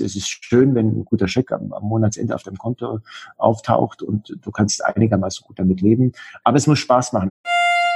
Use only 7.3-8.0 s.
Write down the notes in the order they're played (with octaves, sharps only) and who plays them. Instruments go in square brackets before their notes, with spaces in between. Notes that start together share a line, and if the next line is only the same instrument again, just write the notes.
[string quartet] F5